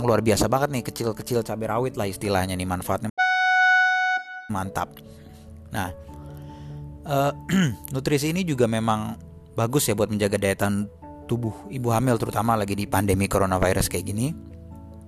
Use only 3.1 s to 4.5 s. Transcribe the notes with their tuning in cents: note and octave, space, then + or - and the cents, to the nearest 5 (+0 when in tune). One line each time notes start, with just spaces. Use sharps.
F#5 +5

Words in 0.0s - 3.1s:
luar biasa banget nih kecil-kecil cabai rawit lah istilahnya nih manfaatnya